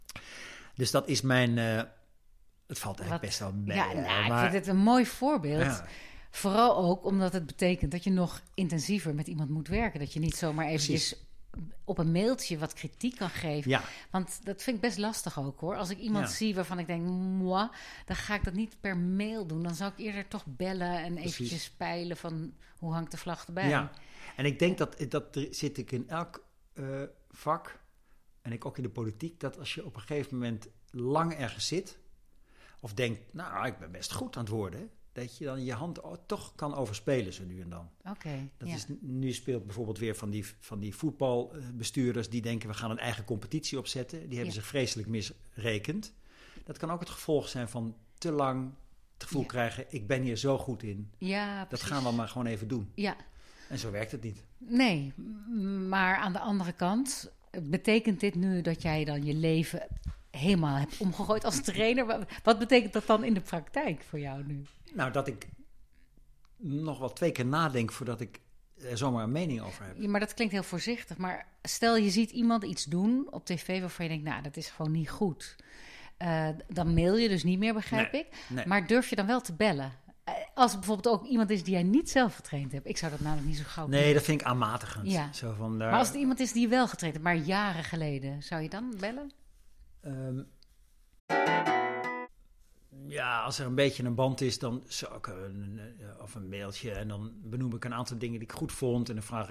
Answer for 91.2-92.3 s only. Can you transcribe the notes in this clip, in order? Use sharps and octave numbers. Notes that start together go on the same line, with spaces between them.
A#3 C#4 D4 E4 F#4 G4
E3 F#3 G#3 A3 C4 D4
A#2 B3 E4 F#4
B3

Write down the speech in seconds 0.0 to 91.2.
Dus dat is mijn. het valt eigenlijk Wat- best wel mee. Ja, nou, ik vind het een mooi voorbeeld. Ja. Vooral ook omdat het betekent dat je nog intensiever met iemand moet werken. Dat je niet zomaar eventjes op een mailtje wat kritiek kan geven. ja, Want dat vind ik best lastig ook hoor. Als ik iemand Ja. zie waarvan ik denk, moi, dan ga ik dat niet per mail doen. Dan zou ik eerder toch bellen en Precies. eventjes peilen van hoe hangt de vlag erbij. Ja, en ik denk dat, dat er zit ik in elk eh, vak, en ik ook in de politiek, dat als je op een gegeven moment lang ergens zit, of denkt, nou, ik ben best goed aan het worden, dat je dan je hand toch kan overspelen zo nu en dan. Oké. Dat ja. is, nu speelt bijvoorbeeld weer van die, van die voetbalbestuurders die denken, we gaan een eigen competitie opzetten. Die hebben Ja. zich vreselijk misrekend. Dat kan ook het gevolg zijn van te lang het gevoel Ja. krijgen, ik ben hier zo goed in. ja, Dat precies. gaan we maar gewoon even doen. Ja, En zo werkt het niet. nee. Maar aan de andere kant, betekent dit nu dat jij dan je leven helemaal hebt omgegooid als trainer? Wat- Wat betekent dat dan in de praktijk voor jou nu? Nou, dat ik nog wel twee keer nadenk voordat ik er zomaar een mening over heb. Ja, maar dat klinkt heel voorzichtig. Maar stel je ziet iemand iets doen op tv waarvan je denkt, nou, dat is gewoon niet goed. Eh, dan mail je dus niet meer, begrijp Nee, ik. nee. Maar durf je dan wel te bellen? Eh, Als bijvoorbeeld ook iemand is die jij niet zelf getraind hebt. Ik zou dat namelijk niet zo gauw Nee, doen. dat vind ik aanmatigend. Ja. Zo van daar, Maar als het iemand is die je wel getraind hebt, maar jaren geleden, zou je dan bellen? Ehm,